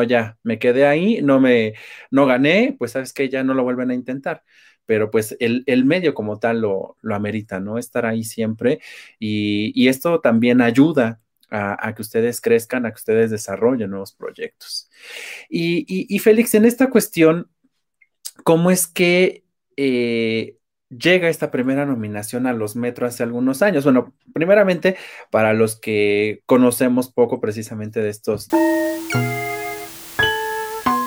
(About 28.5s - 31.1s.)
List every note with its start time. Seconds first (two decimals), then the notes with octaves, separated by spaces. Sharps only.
28.53 E4 D#5 A#5
29.10 B2 G#4 F5 F6 C#7
30.19 A4 G#6 F#7
30.86 B3 C6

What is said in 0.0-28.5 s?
ya, me quedé ahí, no me, no gané, pues sabes que ya no lo vuelven a intentar pero pues el, medio como tal lo, lo, amerita, ¿no? Estar ahí siempre y, esto también ayuda a, que ustedes crezcan, a que ustedes desarrollen nuevos proyectos. Y, Félix, en esta cuestión, ¿cómo es que eh, llega esta primera nominación a los Metro hace algunos años? Bueno, primeramente, para los que conocemos poco precisamente de estos,